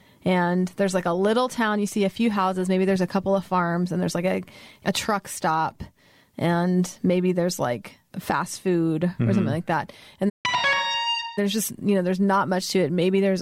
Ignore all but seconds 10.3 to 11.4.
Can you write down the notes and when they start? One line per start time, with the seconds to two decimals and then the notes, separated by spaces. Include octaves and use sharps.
10.46 B5
10.55 A#5
10.64 C#5
10.73 A#5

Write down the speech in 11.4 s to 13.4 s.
there's just, you know, there's not much to it. Maybe there's